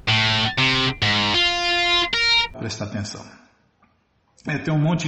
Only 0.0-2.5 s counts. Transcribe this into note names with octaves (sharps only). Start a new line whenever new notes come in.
A2
C3
G#2
F4
A#4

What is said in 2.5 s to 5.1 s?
prestar atenção. É, tem um monte